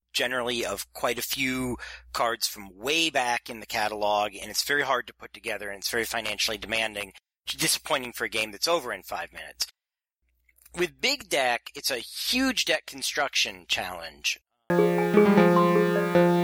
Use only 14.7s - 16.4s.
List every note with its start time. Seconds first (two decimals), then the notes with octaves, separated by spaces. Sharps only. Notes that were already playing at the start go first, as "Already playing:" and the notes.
Already playing: F3 D5
14.79 G#4
14.98 G#5
15.14 G#3 G#4
15.26 G3
15.37 F3 G#5
15.56 C6
15.75 G#4
15.96 D5
16.15 F3 C5